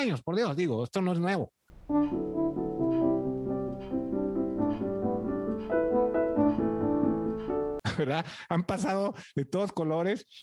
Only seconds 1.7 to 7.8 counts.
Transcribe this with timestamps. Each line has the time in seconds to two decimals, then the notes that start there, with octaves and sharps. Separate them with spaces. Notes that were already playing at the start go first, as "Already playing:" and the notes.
1.89 D3 D4
2.11 F#3 B3 E4 A4
2.34 D3 E4
2.56 F#3 B3 E4 A4
2.78 C3 E4
3.01 G3 C4 G4 D5
3.24 C3
3.46 G3 C4 G4 D5
3.68 G3
3.91 C4 E4
4.12 G3 D4
4.35 C4 E4
4.58 A2 D4
4.81 G3 D4
5.02 A2 B3
5.24 G3 D4
5.47 A3
5.70 E4 B4 E5
5.91 A3 B3
6.14 E4 B4 E5
6.36 A2 D4
6.58 E3 A3
6.81 A2 D4
7.03 E3 A3
7.26 A3
7.48 D4 F#4 A4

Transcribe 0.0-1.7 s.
años, por Dios, digo, esto no es nuevo.